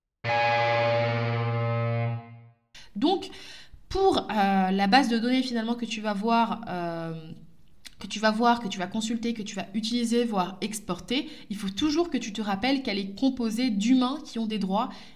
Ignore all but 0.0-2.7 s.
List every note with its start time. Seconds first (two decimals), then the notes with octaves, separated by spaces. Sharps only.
0.25 A#2 G#5